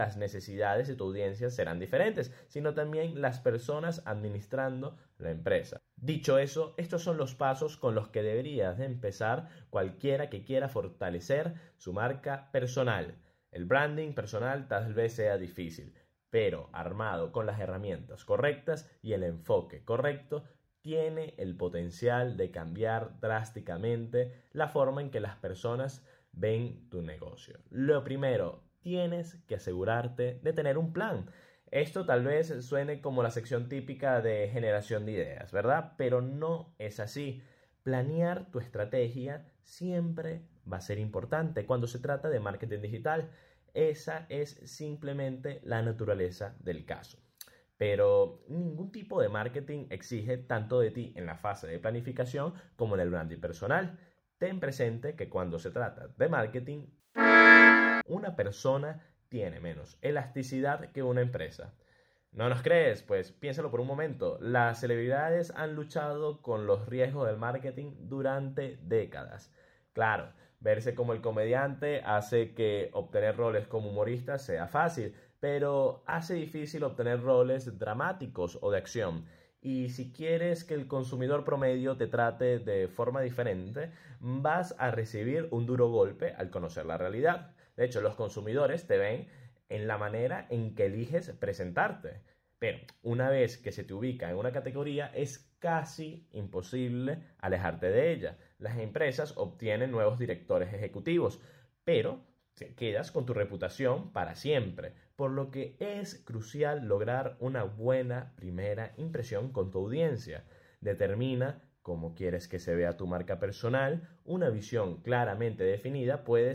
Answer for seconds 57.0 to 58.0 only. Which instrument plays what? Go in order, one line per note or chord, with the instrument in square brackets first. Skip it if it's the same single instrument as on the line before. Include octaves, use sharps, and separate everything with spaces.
[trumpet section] A#3 C#4 E4 A4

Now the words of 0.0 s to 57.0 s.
las necesidades de tu audiencia serán diferentes, sino también las personas administrando la empresa. Dicho eso, estos son los pasos con los que deberías de empezar cualquiera que quiera fortalecer su marca personal. El branding personal tal vez sea difícil, pero armado con las herramientas correctas y el enfoque correcto, tiene el potencial de cambiar drásticamente la forma en que las personas ven tu negocio. Lo primero, tienes que asegurarte de tener un plan. Esto tal vez suene como la sección típica de generación de ideas, ¿verdad? Pero no es así. Planear tu estrategia siempre va a ser importante cuando se trata de marketing digital. Esa es simplemente la naturaleza del caso. Pero ningún tipo de marketing exige tanto de ti en la fase de planificación como en el branding personal. Ten presente que cuando se trata de marketing,